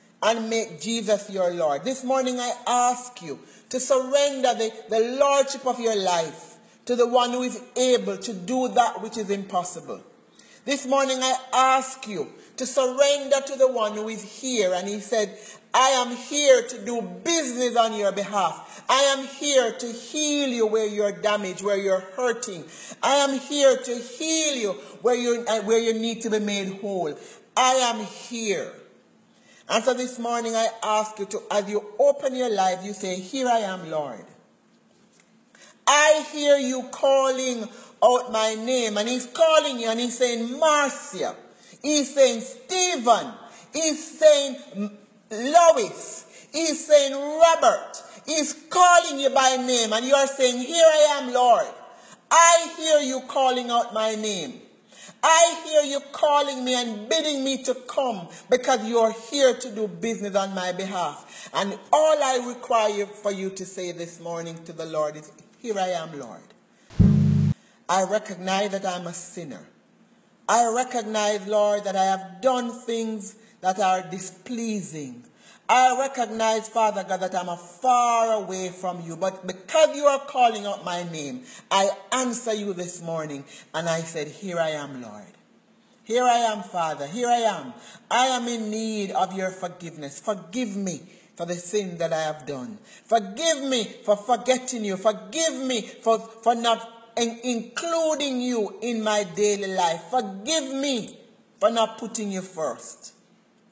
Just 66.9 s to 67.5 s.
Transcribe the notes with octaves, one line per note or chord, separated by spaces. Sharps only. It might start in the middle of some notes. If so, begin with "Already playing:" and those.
G2 D3 F3 G#3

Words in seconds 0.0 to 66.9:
and make Jesus your Lord. This morning I ask you to surrender the, the lordship of your life to the one who is able to do that which is impossible. This morning I ask you to surrender to the one who is here and he said, I am here to do business on your behalf. I am here to heal you where you're damaged, where you're hurting. I am here to heal you where you, uh, where you need to be made whole. I am here. And so this morning I ask you to, as you open your life, you say, Here I am, Lord. I hear you calling out my name. And he's calling you and he's saying, Marcia. He's saying, Stephen. He's saying, Lois. He's saying, Robert. He's calling you by name, and you are saying, Here I am, Lord. I hear you calling out my name. I hear you calling me and bidding me to come because you are here to do business on my behalf. And all I require for you to say this morning to the Lord is, Here I am, Lord.